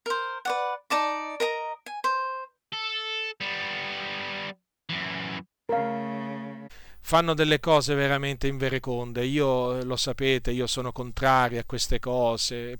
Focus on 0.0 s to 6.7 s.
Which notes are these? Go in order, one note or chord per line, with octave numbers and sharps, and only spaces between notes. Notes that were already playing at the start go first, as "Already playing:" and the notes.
A#4 C5
B4 D5 F#5
D#4 D5 A5 D6
A#4 D#5 A#5
G#5
C5
A4
G3 B3
F#2 E3
C#3 A3 A#4 F5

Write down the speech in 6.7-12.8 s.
fanno delle cose veramente invereconde. Io lo sapete, io sono contrario a queste cose.